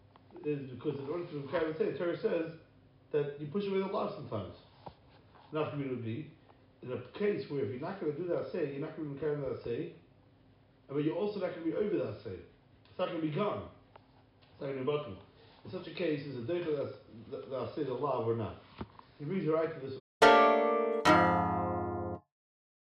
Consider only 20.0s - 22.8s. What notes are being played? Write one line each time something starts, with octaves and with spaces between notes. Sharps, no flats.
A3 A#3 D4 G4 A#4 C#5
F2 G#2 F3